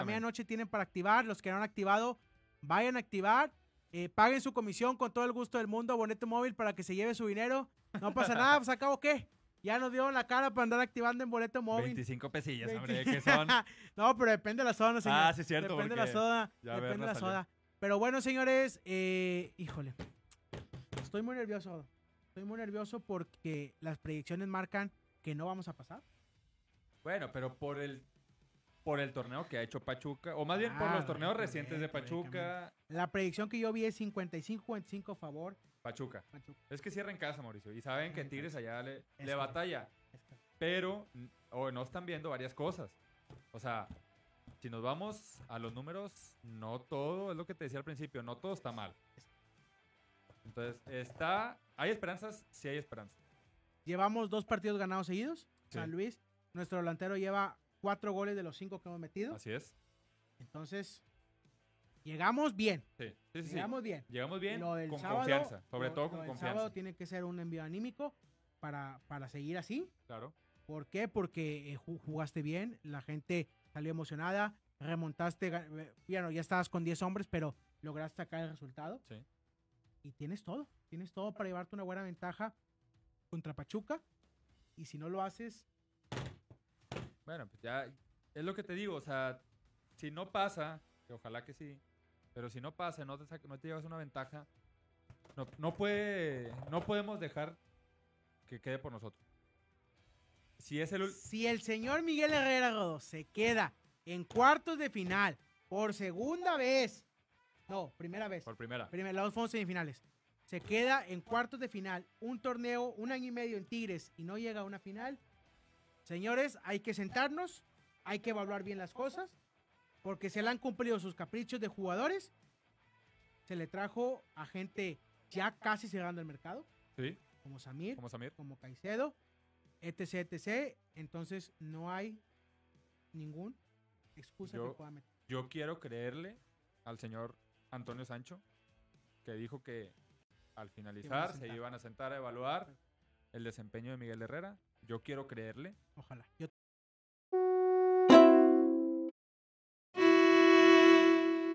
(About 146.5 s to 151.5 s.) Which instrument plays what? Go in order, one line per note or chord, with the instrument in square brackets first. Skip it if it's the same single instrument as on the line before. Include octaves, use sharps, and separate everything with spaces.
[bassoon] F#4
[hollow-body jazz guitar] C4 E4 E5
[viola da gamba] E4 F#4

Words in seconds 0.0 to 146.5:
medianoche tienen para activar. Los que no han activado, vayan a activar. Eh, paguen su comisión con todo el gusto del mundo. Boneto móvil para que se lleve su dinero. No pasa nada, pues acabo qué. Ya nos dio la cara para andar activando en boleto móvil. 25 pesillas, hombre, ¿qué son? no, pero depende de la zona, señor. Ah, sí, es cierto. Depende de la soda. Depende de la soda. Pero bueno, señores, eh, híjole. Estoy muy nervioso. Estoy muy nervioso porque las predicciones marcan que no vamos a pasar. Bueno, pero por el por el torneo que ha hecho Pachuca, o más bien por los ah, torneos recientes de Pachuca. La predicción que yo vi es 55-55 a favor. Pachuca. Es que cierra en casa, Mauricio. Y saben que Tigres allá le, le batalla. Pero o no están viendo varias cosas. O sea, si nos vamos a los números, no todo, es lo que te decía al principio, no todo está mal. Entonces, está. ¿Hay esperanzas? Sí hay esperanzas. Llevamos dos partidos ganados seguidos. San Luis, nuestro delantero lleva cuatro goles de los cinco que hemos metido. Así es. Entonces, llegamos bien. Sí, sí, sí. Llegamos bien. Llegamos bien con confianza, sobre todo con confianza. sábado tiene que ser un envío anímico para, para seguir así. Claro. ¿Por qué? Porque eh, jugaste bien, la gente salió emocionada, remontaste, eh, bueno, ya estabas con 10 hombres, pero lograste sacar el resultado. Sí. Y tienes todo, tienes todo para llevarte una buena ventaja contra Pachuca. Y si no lo haces... Bueno, pues ya es lo que te digo, o sea, si no pasa, que ojalá que sí, pero si no pasa, no te, no te llevas una ventaja, no, no, puede, no podemos dejar que quede por nosotros. Si es el... Si el señor Miguel Herrera Godo se queda en cuartos de final por segunda vez, no, primera vez. Por primera. Primera, los dos semifinales. Se queda en cuartos de final, un torneo, un año y medio en Tigres y no llega a una final. Señores, hay que sentarnos, hay que evaluar bien las cosas, porque se le han cumplido sus caprichos de jugadores. Se le trajo a gente ya casi cerrando el mercado. Sí. Como Samir. Como Samir. Como Caicedo etc, etc. Entonces no hay ningún excusa que pueda meter. Yo quiero creerle al señor Antonio Sancho, que dijo que al finalizar se iban a sentar a evaluar el desempeño de Miguel Herrera. Yo quiero creerle. Ojalá, yo